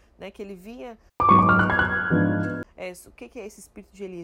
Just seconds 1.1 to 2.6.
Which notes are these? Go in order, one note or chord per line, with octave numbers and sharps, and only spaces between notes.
D6
G#2 F#3 B3 C#6
D6
F6
F#6
G#6
F#6
G#2 F3 B3 D4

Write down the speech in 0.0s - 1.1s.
né? Que ele via.